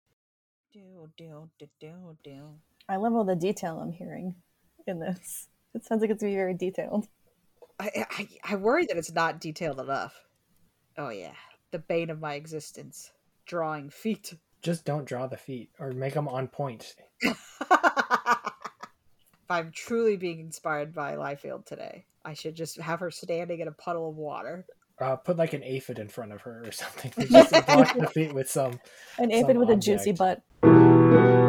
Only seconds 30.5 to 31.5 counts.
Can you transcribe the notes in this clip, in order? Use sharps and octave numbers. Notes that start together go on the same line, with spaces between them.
E2 B2 G3 B3 E4
B2 G3 B3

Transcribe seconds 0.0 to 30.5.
Do, do, do, do, do. I love all the detail I'm hearing in this. It sounds like it's going to be very detailed. I, I I worry that it's not detailed enough. Oh yeah, the bane of my existence, drawing feet. Just don't draw the feet or make them on point. if I'm truly being inspired by Liefeld today, I should just have her standing in a puddle of water. Uh, put like an aphid in front of her or something. Just block the feet with some. An aphid Some with a juicy butt.